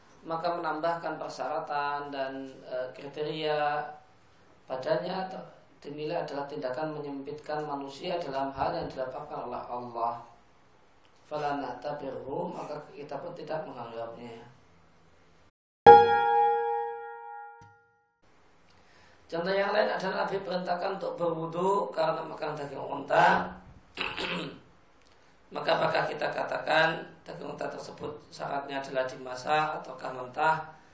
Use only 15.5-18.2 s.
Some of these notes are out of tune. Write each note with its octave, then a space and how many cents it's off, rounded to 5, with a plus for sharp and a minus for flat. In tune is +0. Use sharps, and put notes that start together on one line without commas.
A#4 +0 G#5 -20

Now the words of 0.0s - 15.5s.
maka menambahkan persyaratan dan e, kriteria padanya dinilai adalah tindakan menyempitkan manusia dalam hal yang didapatkan oleh Allah. Falana tabirhu maka kita pun tidak menganggapnya.